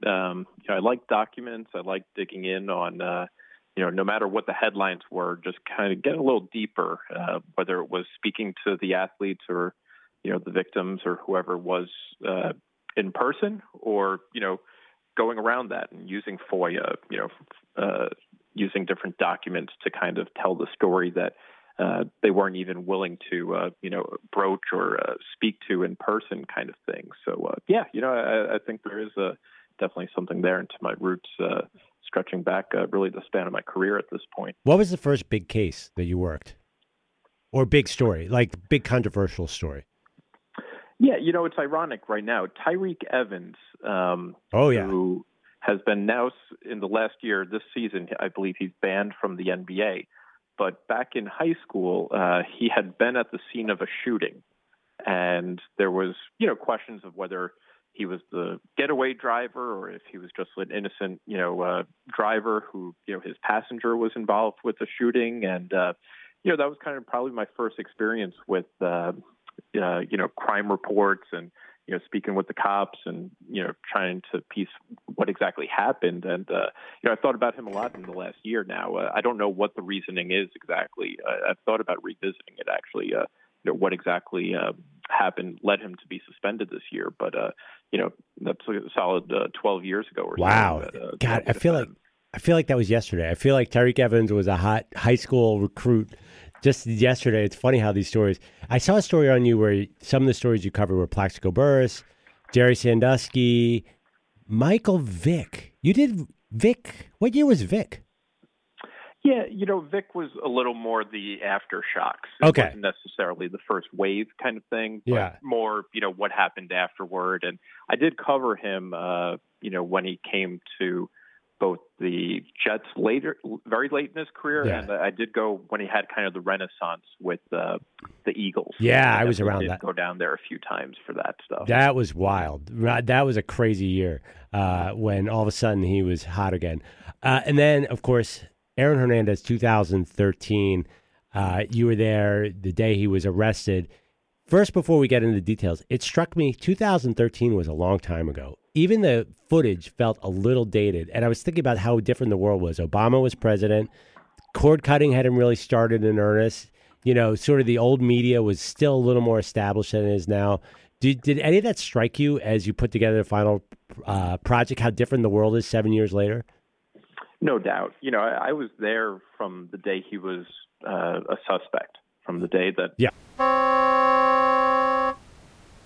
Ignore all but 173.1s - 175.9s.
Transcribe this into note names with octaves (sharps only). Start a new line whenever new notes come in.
C4 C#5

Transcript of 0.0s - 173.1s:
Um, you know, I like documents. I like digging in on, uh, you know, no matter what the headlines were, just kind of get a little deeper. Uh, whether it was speaking to the athletes or, you know, the victims or whoever was uh, in person, or you know, going around that and using FOIA, you know, uh, using different documents to kind of tell the story that uh, they weren't even willing to, uh, you know, broach or uh, speak to in person, kind of thing. So, uh, yeah, you know, I, I think there is a, definitely something there into my roots, uh, stretching back uh, really the span of my career at this point. What was the first big case that you worked, or big story, like big controversial story? Yeah, you know, it's ironic right now. Tyreke Evans, um, Oh yeah. who has been now in the last year, this season, I believe he's banned from the NBA. But back in high school, uh, he had been at the scene of a shooting, and there was, you know, questions of whether he was the getaway driver or if he was just an innocent, you know, uh, driver who, you know, his passenger was involved with the shooting, and uh, you know, that was kind of probably my first experience with, uh, uh, you know, crime reports and you know, speaking with the cops and, you know, trying to piece what exactly happened. And, uh, you know, I thought about him a lot in the last year now. Uh, I don't know what the reasoning is exactly. Uh, I've thought about revisiting it actually, uh, you know, what exactly uh, happened led him to be suspended this year. But, uh, you know, that's a solid uh, 12 years ago or Wow. that, uh, God, I feel like. I feel like that was yesterday. I feel like Tyreke Evans was a hot high school recruit just yesterday. It's funny how these stories. I saw a story on you where some of the stories you covered were Plaxico Burress, Jerry Sandusky, Michael Vick. You did Vick. What year was Vick? Yeah, you know, Vick was a little more the aftershocks. It Okay. wasn't necessarily the first wave kind of thing, but Yeah. more, you know, what happened afterward. And I did cover him, uh, you know, when he came to both the Jets later, very late in his career, Yeah. and I did go when he had kind of the renaissance with uh, the Eagles. Yeah, I was around did that. Go down there a few times for that stuff. That was wild. That was a crazy year uh, when all of a sudden he was hot again. Uh, and then, of course, Aaron Hernandez, 2013. Uh, you were there the day he was arrested. First, before we get into the details, it struck me 2013 was a long time ago. Even the footage felt a little dated. And I was thinking about how different the world was. Obama was president, cord cutting hadn't really started in earnest. You know, sort of the old media was still a little more established than it is now. Did, did any of that strike you as you put together the final uh, project? How different the world is seven years later? No doubt. You know, I, I was there from the day he was uh, a suspect, from the day that Yeah.